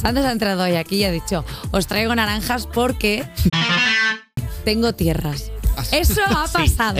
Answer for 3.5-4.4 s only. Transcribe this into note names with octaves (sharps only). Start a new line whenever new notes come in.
E3
A#3
F3
B3
A3